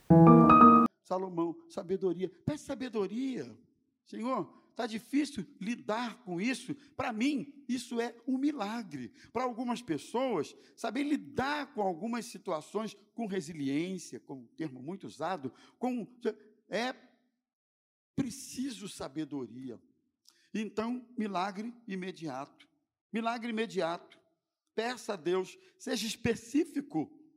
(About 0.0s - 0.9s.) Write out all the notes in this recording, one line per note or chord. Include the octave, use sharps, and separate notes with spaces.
E3
A#3 D6
D#4
D#6
A#3 D#6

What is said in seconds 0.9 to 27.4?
Salomão, sabedoria. Peça sabedoria. Senhor, está difícil lidar com isso. Para mim, isso é um milagre. Para algumas pessoas, saber lidar com algumas situações com resiliência, com um termo muito usado, com, é preciso sabedoria. Então, milagre imediato. Milagre imediato. Peça a Deus, seja específico